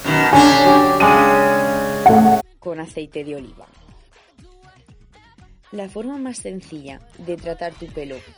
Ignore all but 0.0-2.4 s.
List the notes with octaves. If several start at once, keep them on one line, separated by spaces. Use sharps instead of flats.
F#2 B2 D#3
D3 G3 C#4 D4 G#5
F#3 G4
C#3 G#3 D4 G4 D#7
A3 F#5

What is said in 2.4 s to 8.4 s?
con aceite de oliva. La forma más sencilla de tratar tu pelo